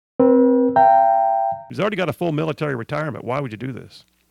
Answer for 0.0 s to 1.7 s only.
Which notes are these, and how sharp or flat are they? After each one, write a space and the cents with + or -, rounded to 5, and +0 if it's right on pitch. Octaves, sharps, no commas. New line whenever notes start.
C4 +0 B4 -40
E5 +40 G5 +0 A#5 -20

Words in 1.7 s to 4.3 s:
He's already got a full military retirement. Why would you do this?